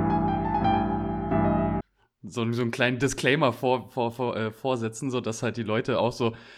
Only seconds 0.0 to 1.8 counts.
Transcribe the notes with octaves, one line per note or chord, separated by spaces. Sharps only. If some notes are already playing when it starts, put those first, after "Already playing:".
Already playing: A1 G2 E3
G#5
G5
A5
G#5
A1 G2 E3 G5
G#5
A1 G2 E3 E5
D#5
E5